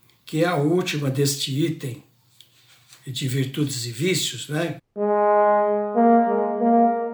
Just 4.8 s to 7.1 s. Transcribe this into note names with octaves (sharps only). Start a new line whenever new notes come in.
G#3
A#3
G#3
A#3